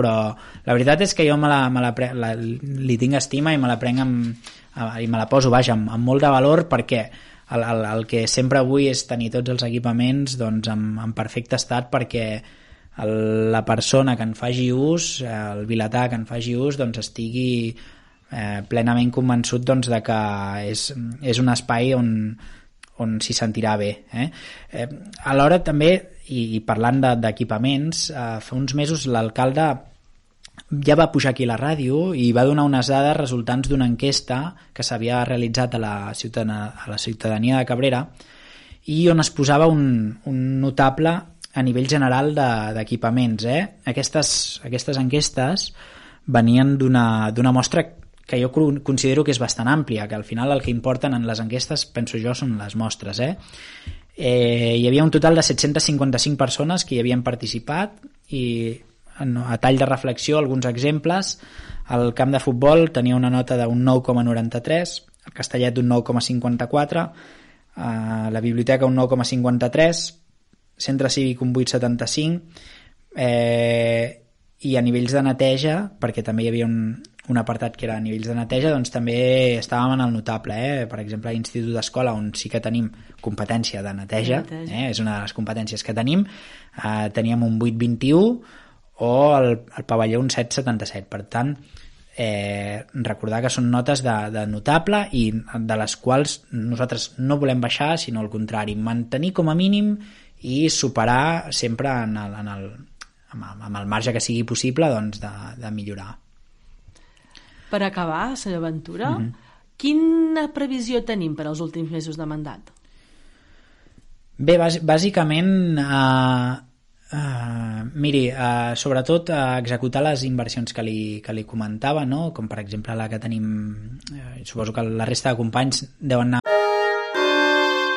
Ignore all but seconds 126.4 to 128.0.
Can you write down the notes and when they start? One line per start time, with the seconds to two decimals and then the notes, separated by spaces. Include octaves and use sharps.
126.46 G#4 A#4 D#5
127.15 D4 F#4 C5 C#6 G6